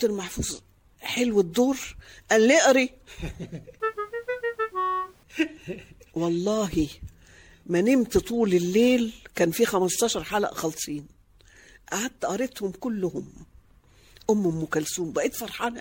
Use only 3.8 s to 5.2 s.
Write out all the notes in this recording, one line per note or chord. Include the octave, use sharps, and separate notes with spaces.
A4
G#4
A#4
B4
A#4
A4
F#4